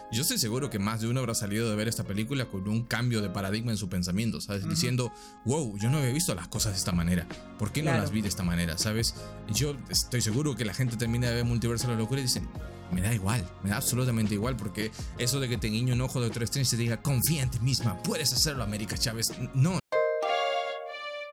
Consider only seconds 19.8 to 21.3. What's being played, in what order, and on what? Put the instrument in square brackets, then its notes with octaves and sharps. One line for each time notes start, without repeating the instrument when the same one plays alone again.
[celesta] A#4 D#5 [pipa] C5
[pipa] G4 [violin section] C#5 F5
[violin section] D5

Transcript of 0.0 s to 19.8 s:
yo estoy seguro que más de uno habrá salido de ver esta película con un cambio de paradigma en su pensamiento, ¿sabes? Diciendo, wow, yo no había visto las cosas de esta manera, ¿por qué no las vi de esta manera, ¿sabes? Yo estoy seguro que la gente termina de ver Multiverso de la Locura y dicen, me da igual, me da absolutamente igual, porque eso de que te guiño un ojo de otro extremo y te diga, confía en ti misma, puedes hacerlo, América Chávez, no,